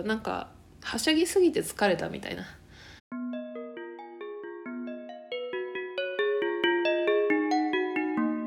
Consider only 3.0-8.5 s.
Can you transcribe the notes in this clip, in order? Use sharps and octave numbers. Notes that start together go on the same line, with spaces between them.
B3
D#5
A#4
F4
G#5
G#4
F4
B3
D#5
F5
B4
F#4
F#4
C#5
G#4
F4
F4
D#5
G#4
D#4
F#5
F#4
D#4
A#3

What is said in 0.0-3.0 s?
なんかはしゃぎすぎて疲れたみたいな。